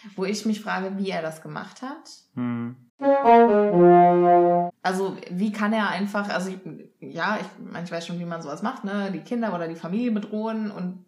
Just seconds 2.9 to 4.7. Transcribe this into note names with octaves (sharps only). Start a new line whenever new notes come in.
C#4
A#3
G#3
F3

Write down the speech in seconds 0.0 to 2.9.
wo ich mich frage, wie er das gemacht hat. Hm.